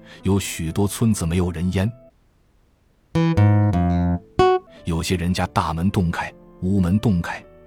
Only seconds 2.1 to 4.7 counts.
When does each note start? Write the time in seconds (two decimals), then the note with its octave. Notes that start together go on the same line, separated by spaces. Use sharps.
3.15 E3
3.37 G#2
3.73 F2
4.39 F#4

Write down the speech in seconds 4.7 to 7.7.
有些人家大门洞开，屋门洞开，